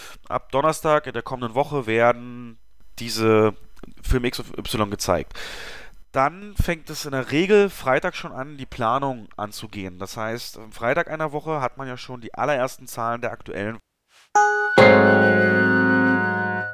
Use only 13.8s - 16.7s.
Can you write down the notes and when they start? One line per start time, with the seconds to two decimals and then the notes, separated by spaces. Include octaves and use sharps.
14.35 G#4 F#6
14.78 G#2 F#3 A3 C4 G#4 C#5 C7